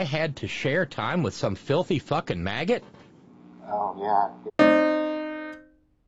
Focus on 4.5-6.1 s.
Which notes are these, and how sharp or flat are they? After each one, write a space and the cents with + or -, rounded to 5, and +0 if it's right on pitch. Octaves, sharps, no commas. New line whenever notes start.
C4 +0 D#4 -20 D5 +0